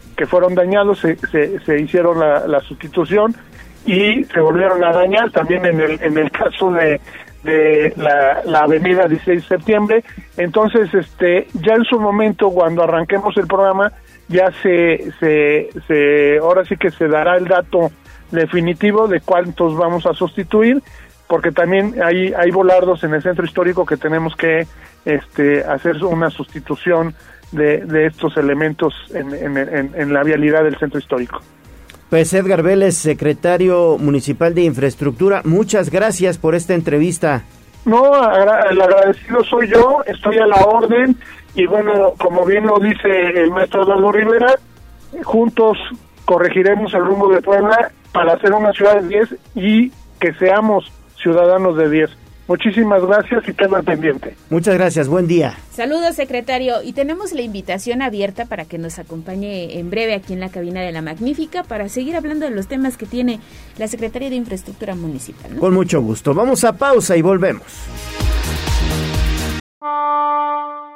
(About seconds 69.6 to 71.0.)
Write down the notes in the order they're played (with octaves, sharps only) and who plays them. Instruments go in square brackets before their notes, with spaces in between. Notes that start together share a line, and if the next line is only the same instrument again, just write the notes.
[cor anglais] D4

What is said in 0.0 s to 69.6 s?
que fueron dañados, se, se, se hicieron la, la sustitución y se volvieron a dañar también en el, en el caso de, de la, la avenida 16 de septiembre. Entonces, este, ya en su momento, cuando arranquemos el programa, ya se, se, se, ahora sí que se dará el dato definitivo de cuántos vamos a sustituir, porque también hay, hay volardos en el centro histórico que tenemos que este, hacer una sustitución de, de estos elementos en, en, en, en la vialidad del centro histórico. Pues Edgar Vélez, secretario municipal de infraestructura, muchas gracias por esta entrevista. No, el agradecido soy yo, estoy a la orden y bueno, como bien lo dice el maestro Eduardo Rivera, juntos corregiremos el rumbo de Puebla para hacer una ciudad de 10 y que seamos ciudadanos de 10. Muchísimas gracias y quedo al pendiente. Muchas gracias, buen día. Saludos, secretario. Y tenemos la invitación abierta para que nos acompañe en breve aquí en la cabina de la Magnífica para seguir hablando de los temas que tiene la Secretaría de Infraestructura Municipal. ¿no? Con mucho gusto. Vamos a pausa y volvemos.